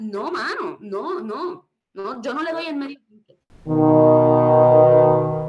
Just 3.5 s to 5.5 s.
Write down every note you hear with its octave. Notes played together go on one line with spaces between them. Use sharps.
B2 D#3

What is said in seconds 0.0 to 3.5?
no, mano, no, no, no, yo no le doy el medio.